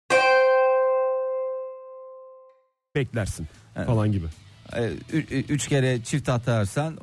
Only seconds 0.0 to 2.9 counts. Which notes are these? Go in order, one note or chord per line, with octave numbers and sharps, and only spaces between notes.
C5 G5